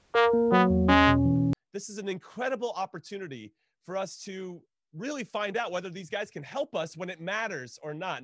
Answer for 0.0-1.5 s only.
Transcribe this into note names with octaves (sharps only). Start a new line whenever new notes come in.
A#3 A#4
A#3
F#3 B3
E2
G#3 C#4
B2
E3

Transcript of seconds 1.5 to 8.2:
This is an incredible opportunity for us to really find out whether these guys can help us when it matters or not.